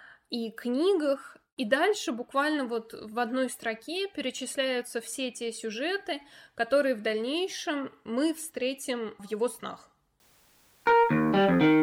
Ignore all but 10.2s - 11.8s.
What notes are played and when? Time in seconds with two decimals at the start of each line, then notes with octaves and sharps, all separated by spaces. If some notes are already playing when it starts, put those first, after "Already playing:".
10.87 A#4
11.10 D#2
11.34 G3
11.48 F2
11.61 D#3